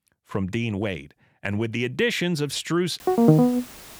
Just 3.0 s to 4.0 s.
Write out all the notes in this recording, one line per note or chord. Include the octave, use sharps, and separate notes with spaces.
F#4
A#3
D#3
B3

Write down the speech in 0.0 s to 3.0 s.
from Dean Wade. And with the additions of Strus